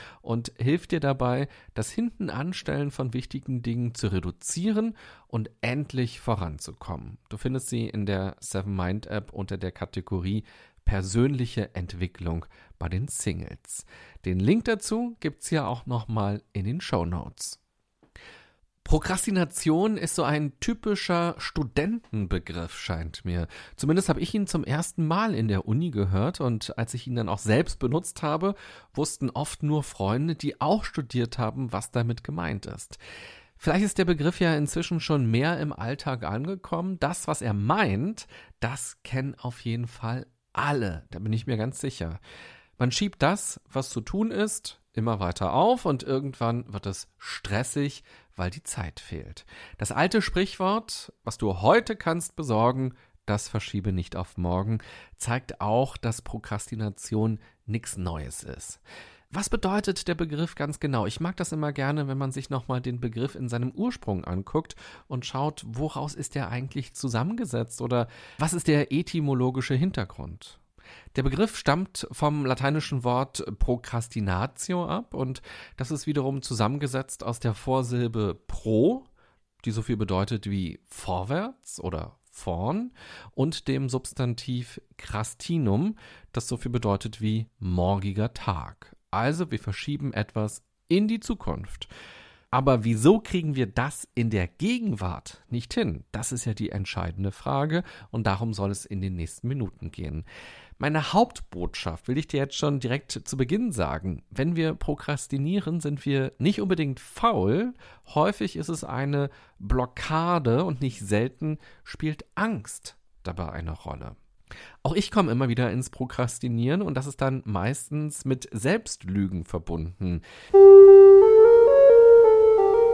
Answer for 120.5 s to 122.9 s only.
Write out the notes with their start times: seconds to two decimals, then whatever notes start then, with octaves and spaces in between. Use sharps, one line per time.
120.54 G4
120.88 G4
121.22 A4
121.45 A#4
121.67 C#5
121.90 A#4
122.24 A4
122.58 G4
122.74 A#4